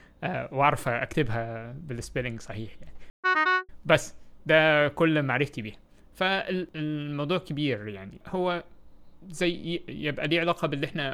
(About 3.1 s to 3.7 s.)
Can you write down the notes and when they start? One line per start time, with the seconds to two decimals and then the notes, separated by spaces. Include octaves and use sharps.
3.25 F#4
3.35 D#4
3.46 F#4